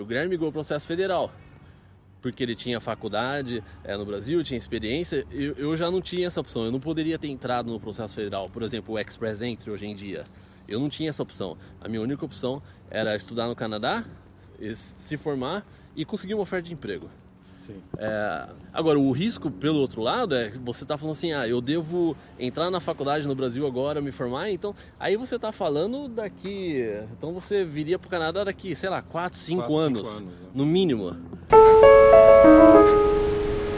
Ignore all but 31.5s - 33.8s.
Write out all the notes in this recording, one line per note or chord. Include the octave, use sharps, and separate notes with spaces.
A4
C#5
E5
C#5
D#4
E4
G#4